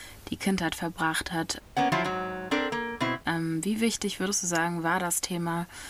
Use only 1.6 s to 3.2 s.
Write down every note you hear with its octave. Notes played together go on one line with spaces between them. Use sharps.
A#3 B3 C#4 F#5
F3 F#3 E4 F4
G#2 F#3
C4 D4 A4 A#4 D5
A#3
B2 C4 E4